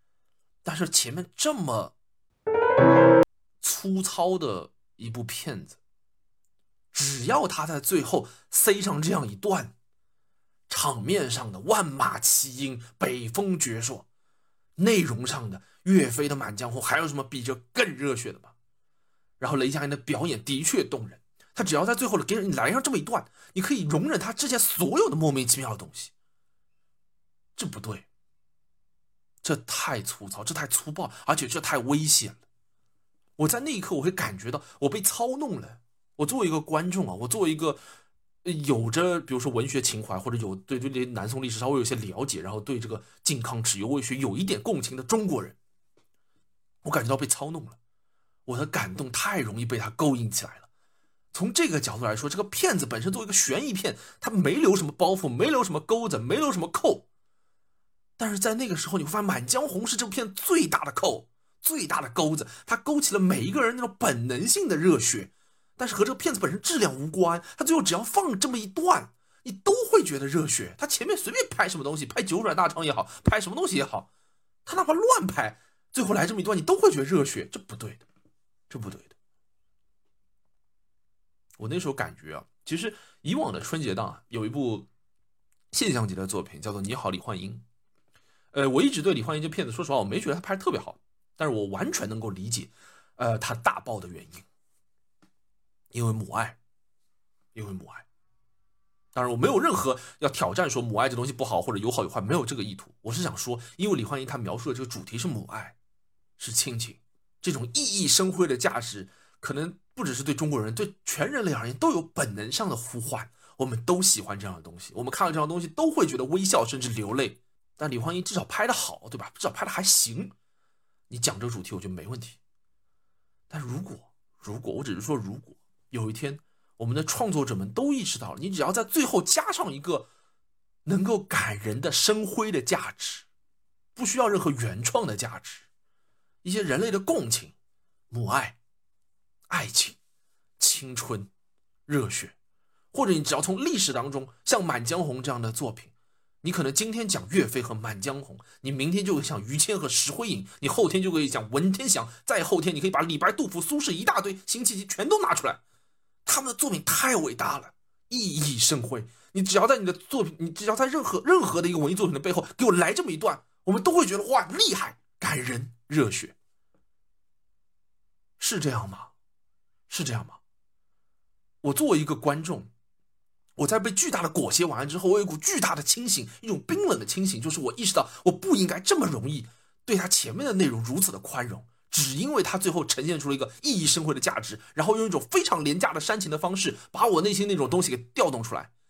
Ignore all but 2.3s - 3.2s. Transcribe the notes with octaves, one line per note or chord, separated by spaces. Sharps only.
A4
A#4
B4
C5
C3 E3 B4 C#5
A#4 C5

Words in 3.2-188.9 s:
粗糙的一部片子，只要他在最后塞上这样一段，场面上的万马齐喑、北风绝硕，内容上的岳飞的《满江红》，还有什么比这更热血的吗？然后雷佳音的表演的确动人，他只要在最后给你来上这么一段，你可以容忍他之前所有的莫名其妙的东西。这不对，这太粗糙，这太粗暴，而且这太危险了。我在那一刻，我会感觉到我被操弄了。我作为一个观众啊，我作为一个有着比如说文学情怀或者有对对这南宋历史稍微有些了解，然后对这个靖康耻犹未雪有一点共情的中国人，我感觉到被操弄了。我的感动太容易被他勾引起来了。从这个角度来说，这个片子本身作为一个悬疑片，它没留什么包袱，没留什么钩子，没留什么扣。但是在那个时候，你会发现《满江红》是这部片最大的扣。最大的钩子，它勾起了每一个人那种本能性的热血，但是和这个片子本身质量无关。他最后只要放这么一段，你都会觉得热血。他前面随便拍什么东西，拍九转大肠也好，拍什么东西也好，他哪怕乱拍，最后来这么一段，你都会觉得热血。这不对的，这不对的。我那时候感觉啊，其实以往的春节档啊，有一部现象级的作品叫做《你好，李焕英》。呃，我一直对李焕英这片子，说实话，我没觉得他拍的特别好。但是我完全能够理解，呃，他大爆的原因，因为母爱，因为母爱。当然，我没有任何要挑战说母爱这东西不好或者有好有坏，没有这个意图。我是想说，因为李焕英她描述的这个主题是母爱，是亲情，这种熠熠生辉的价值，可能不只是对中国人，对全人类而言都有本能上的呼唤。我们都喜欢这样的东西，我们看到这样东西都会觉得微笑，甚至流泪。但李焕英至少拍的好，对吧？至少拍的还行。你讲这个主题，我觉得没问题。但如果如果我只是说，如果有一天我们的创作者们都意识到了，你只要在最后加上一个能够感人的生辉的价值，不需要任何原创的价值，一些人类的共情、母爱、爱情、青春、热血，或者你只要从历史当中，像《满江红》这样的作品。你可能今天讲岳飞和《满江红》，你明天就会讲于谦和石灰影，你后天就可以讲文天祥，再后天你可以把李白、杜甫、苏轼一大堆辛弃疾全都拿出来，他们的作品太伟大了，熠熠生辉。你只要在你的作品，你只要在任何任何的一个文艺作品的背后给我来这么一段，我们都会觉得哇，厉害、感人、热血，是这样吗？是这样吗？我作为一个观众。我在被巨大的裹挟完了之后，我有一股巨大的清醒，一种冰冷的清醒，就是我意识到我不应该这么容易对他前面的内容如此的宽容，只因为他最后呈现出了一个熠熠生辉的价值，然后用一种非常廉价的煽情的方式把我内心那种东西给调动出来。